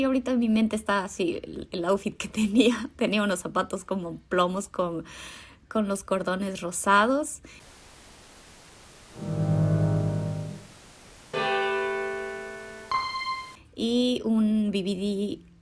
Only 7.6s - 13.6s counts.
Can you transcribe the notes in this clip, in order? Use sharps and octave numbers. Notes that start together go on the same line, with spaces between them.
G#1 A#2 D#3 E3 G3
A3 G4 B4
C6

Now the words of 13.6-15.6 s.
y un BBD